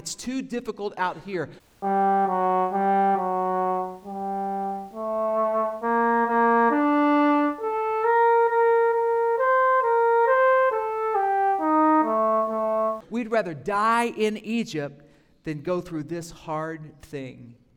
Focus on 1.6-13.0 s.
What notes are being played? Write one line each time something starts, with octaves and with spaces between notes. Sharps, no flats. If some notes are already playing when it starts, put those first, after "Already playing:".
G3
F#3
G3
F#3
G3
A3
A#3
A#3
D4
A4
A#4
A#4
A#4
C5
A#4
C5
A4
G4
D#4
A3
A3